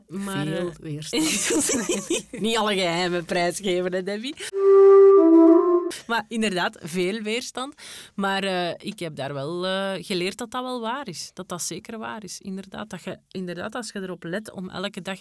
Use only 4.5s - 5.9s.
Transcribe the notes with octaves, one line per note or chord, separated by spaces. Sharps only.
G4
E4
E4
G4
F4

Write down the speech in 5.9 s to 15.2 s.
Maar inderdaad, veel weerstand. Maar uh, ik heb daar wel uh, geleerd dat dat wel waar is. Dat dat zeker waar is. Inderdaad, dat je, inderdaad, als je erop let om elke dag...